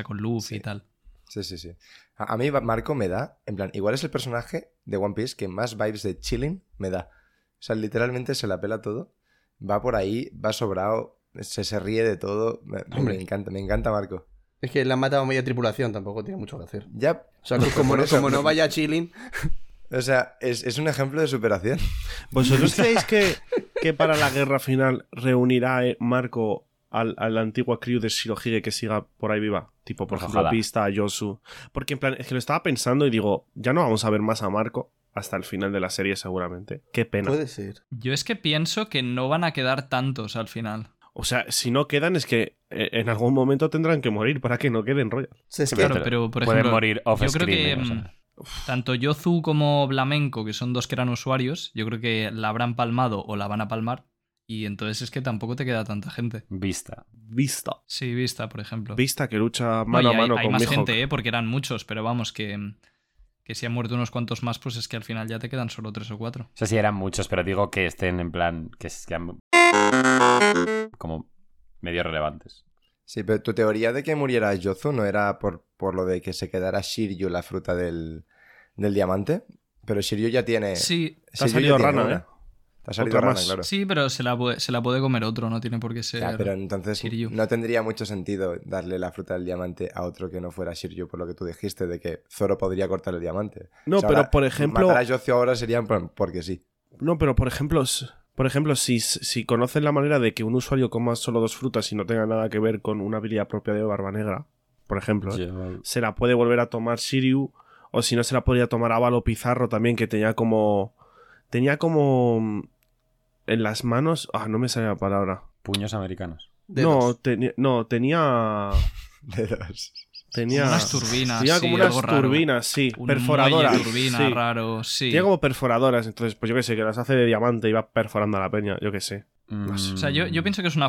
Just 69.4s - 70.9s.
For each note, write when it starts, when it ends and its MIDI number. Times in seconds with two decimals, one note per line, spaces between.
69.53 69.69 65
69.73 69.89 44
69.91 69.99 48
70.03 70.18 48
70.19 70.39 47
70.40 70.53 56
70.53 70.64 41
70.66 70.82 57